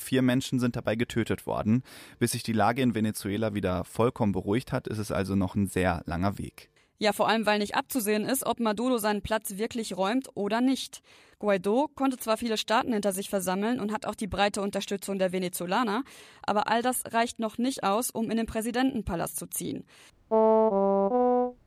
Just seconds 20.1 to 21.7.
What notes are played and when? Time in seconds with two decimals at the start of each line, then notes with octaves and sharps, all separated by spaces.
20.32 A3
20.71 G3
21.10 B3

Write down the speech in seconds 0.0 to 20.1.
Vier Menschen sind dabei getötet worden. Bis sich die Lage in Venezuela wieder vollkommen beruhigt hat, ist es also noch ein sehr langer Weg. Ja, vor allem, weil nicht abzusehen ist, ob Maduro seinen Platz wirklich räumt oder nicht. Guaido konnte zwar viele Staaten hinter sich versammeln und hat auch die breite Unterstützung der Venezolaner, aber all das reicht noch nicht aus, um in den Präsidentenpalast zu ziehen.